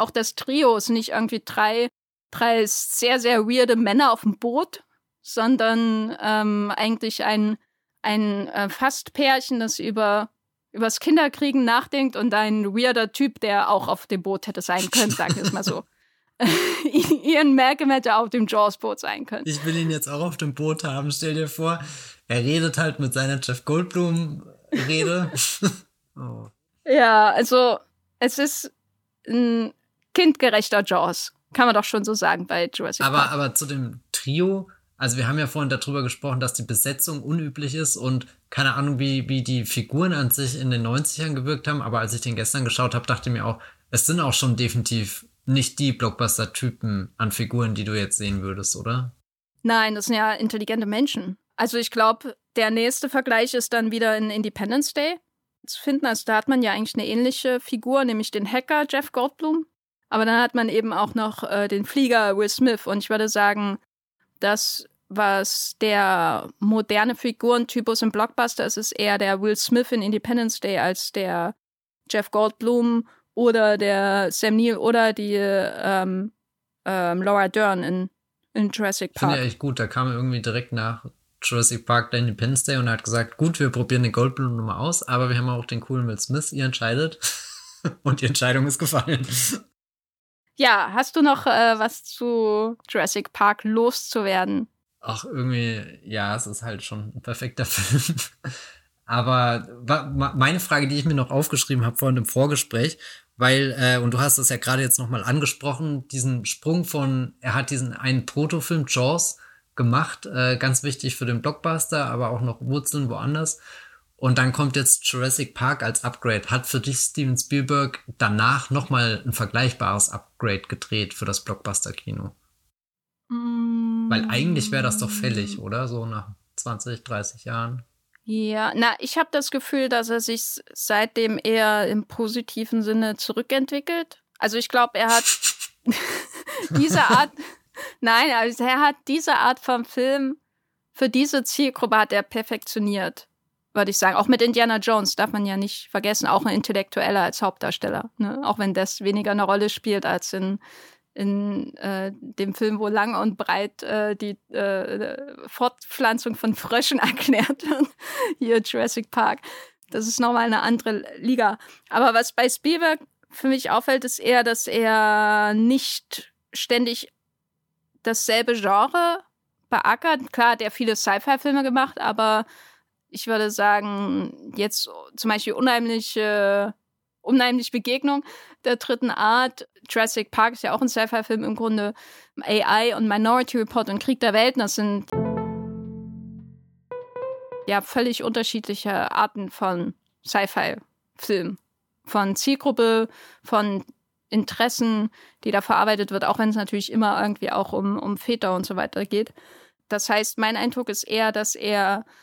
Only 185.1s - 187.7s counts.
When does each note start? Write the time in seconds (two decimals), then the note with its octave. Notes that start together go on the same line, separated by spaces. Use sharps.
185.12 E2 C3 F3 A3 A4
185.25 B4
185.37 A4
186.91 B4
187.16 B4
187.22 C5
187.52 B4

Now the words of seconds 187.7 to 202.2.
ja völlig unterschiedliche Arten von Sci-Fi-Filmen. Von Zielgruppe, von Interessen, die da verarbeitet wird, auch wenn es natürlich immer irgendwie auch um, um Väter und so weiter geht. Das heißt, mein Eindruck ist eher, dass er,